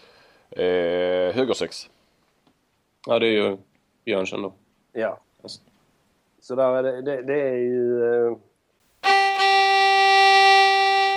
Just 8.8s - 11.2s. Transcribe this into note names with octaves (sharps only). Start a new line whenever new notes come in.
G4
G4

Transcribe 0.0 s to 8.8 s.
Eh, högersex. Ja, det är ju Björnsson då. Ja. Så där är det, det, det är ju... eh,